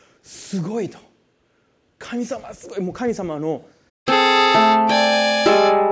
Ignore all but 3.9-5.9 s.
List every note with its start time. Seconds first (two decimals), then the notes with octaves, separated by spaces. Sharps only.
4.08 C4 G#4 A4
4.55 A3
4.89 D5 G5 G#5
5.46 G3 G#3 A4